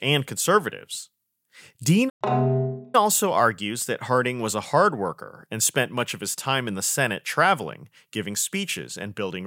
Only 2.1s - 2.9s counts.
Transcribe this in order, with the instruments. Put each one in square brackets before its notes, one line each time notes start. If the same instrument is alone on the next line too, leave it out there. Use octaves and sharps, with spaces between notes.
[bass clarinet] C3 [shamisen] G#3 B3